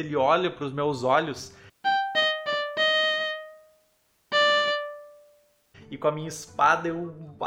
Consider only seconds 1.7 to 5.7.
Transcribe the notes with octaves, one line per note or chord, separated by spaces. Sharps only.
G5
D#5
D5
D#5
D5